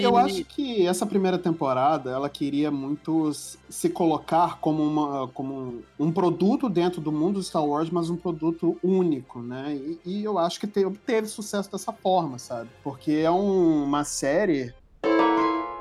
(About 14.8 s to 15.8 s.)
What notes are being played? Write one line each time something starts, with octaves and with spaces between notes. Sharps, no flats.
E4 A4 C5 C#5
A#3 B4 C#5 F#5
F4 E5 G#5